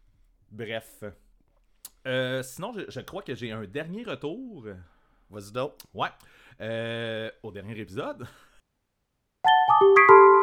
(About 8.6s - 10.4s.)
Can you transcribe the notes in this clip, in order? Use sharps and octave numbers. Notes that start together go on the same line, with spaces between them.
F#5 A5 A6 G7
G#5 A5 D6 D#6
G4
C#6 D#6 G#6 B6 C7 D7
G4 A4 A5 B5 C6 F6